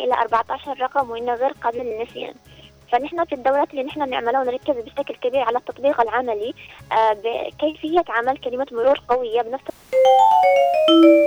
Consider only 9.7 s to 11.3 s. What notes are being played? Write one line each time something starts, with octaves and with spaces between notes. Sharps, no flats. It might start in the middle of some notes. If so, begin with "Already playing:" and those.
C5
G5
A5
F#5
C#5
F5
D#5
E4
D5